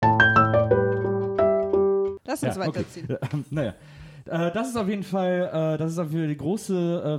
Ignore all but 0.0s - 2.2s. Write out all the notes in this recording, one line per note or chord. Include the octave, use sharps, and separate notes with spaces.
A2 A5
G6
A2 E6
D5
G3 B4
G3
G3 E5
G3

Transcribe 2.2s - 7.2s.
Lass uns weiterziehen. Okay. Ähm, naja. Äh, Das ist auf jeden Fall, äh, das ist auf jeden Fall die große äh,